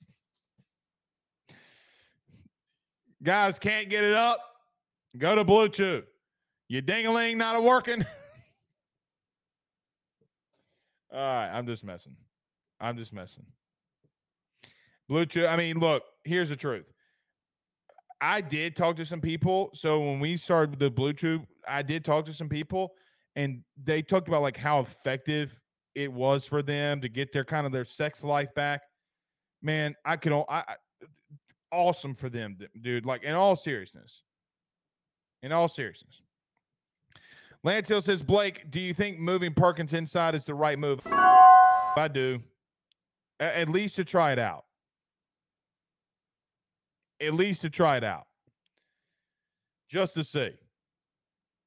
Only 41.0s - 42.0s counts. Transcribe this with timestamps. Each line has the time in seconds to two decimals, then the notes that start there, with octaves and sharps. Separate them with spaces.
41.06 E5
41.12 C#5
41.18 F#5
41.24 C6